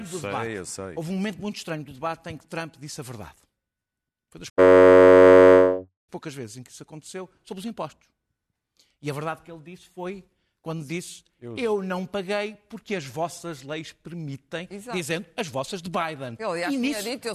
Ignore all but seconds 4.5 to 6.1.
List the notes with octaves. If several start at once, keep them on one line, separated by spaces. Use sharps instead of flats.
F#2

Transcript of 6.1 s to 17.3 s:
poucas vezes em que isso aconteceu sobre os impostos. E a verdade que ele disse foi quando disse eu, não paguei porque as vossas leis permitem, Exato. dizendo as vossas de Biden. Ele, aliás, e, nisso, dito, eu